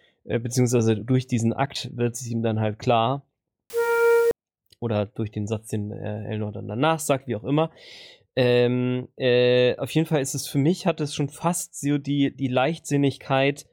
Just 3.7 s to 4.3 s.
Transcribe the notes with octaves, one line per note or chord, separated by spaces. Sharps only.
A#4